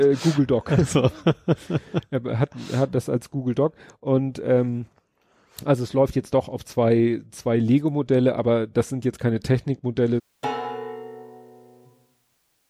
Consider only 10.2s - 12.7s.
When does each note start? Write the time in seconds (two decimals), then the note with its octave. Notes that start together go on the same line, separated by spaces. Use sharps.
10.43 B2 C4 A4 A#4 F#5 G#5